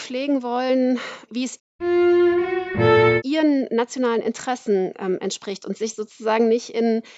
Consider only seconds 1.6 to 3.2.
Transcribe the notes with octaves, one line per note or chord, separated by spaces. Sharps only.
F4
F#4
A#2 A4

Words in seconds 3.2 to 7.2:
ihren nationalen Interessen ähm, entspricht und sich sozusagen nicht in,